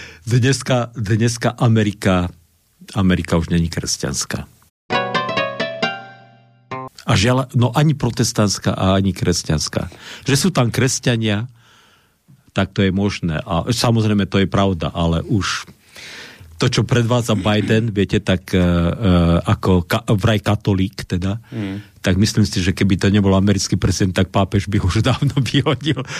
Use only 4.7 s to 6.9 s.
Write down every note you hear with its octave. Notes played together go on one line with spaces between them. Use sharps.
B2 G3 B4 C#5
C5 D5
E5
C#5 D#5
D5 E5
F5 G5
C3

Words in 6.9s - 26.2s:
A žiaľ, no ani protestantská a ani kresťanská. Že sú tam kresťania, tak to je možné. A samozrejme to je pravda, ale už to, čo predvádza Biden, viete, tak uh, ako ka, vraj katolík teda, mm. Tak myslím si, že keby to nebol americký prezident, tak pápež by už dávno vyhodil